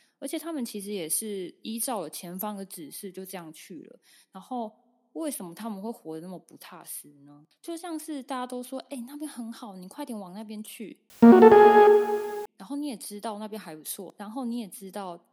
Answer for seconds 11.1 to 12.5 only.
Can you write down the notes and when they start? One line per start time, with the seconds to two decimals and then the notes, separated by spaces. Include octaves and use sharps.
11.22 A#3
11.32 F#4
11.42 A4
11.52 G#4